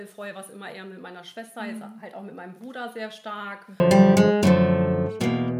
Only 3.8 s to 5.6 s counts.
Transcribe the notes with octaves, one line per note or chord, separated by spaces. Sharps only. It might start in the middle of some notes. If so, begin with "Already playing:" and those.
Already playing: F#2 D3 F3
G3
G#3
F#2 D3 F3 A3
E2 B2 A#3